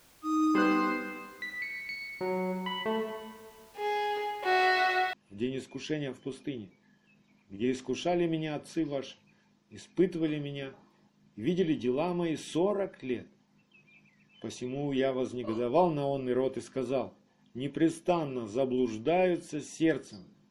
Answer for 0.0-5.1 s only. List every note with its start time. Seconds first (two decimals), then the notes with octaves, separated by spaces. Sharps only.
0.23 D#4 D#6
0.55 G3 B3 C5 F#6
1.42 B6
1.62 C#7
1.89 C#7
2.21 F#3
2.66 B5
2.86 A3
3.76 G#4
4.44 F#4 E5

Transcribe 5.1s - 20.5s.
в день искушения в пустыне, где искушали меня отцы ваши, испытывали меня, видели дела мои сорок лет. Посему я вознегодовал на онный род и сказал, непрестанно заблуждаются сердцем,